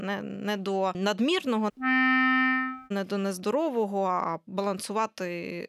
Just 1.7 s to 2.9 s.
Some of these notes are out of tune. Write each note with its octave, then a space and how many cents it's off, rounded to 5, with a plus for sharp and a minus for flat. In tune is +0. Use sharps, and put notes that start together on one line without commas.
C4 -20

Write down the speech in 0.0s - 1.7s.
не, не до надмірного,